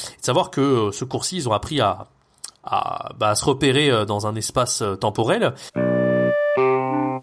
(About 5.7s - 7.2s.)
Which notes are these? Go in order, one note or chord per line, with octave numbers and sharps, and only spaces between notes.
B1 D5
C3 G4
D4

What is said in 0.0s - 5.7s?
de savoir que euh, ce cours-ci, ils ont appris à à, bah, se repérer euh, dans un espace euh, temporel.